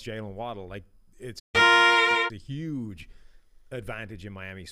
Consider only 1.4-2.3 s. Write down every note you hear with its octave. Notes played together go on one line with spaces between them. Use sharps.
F4 A#4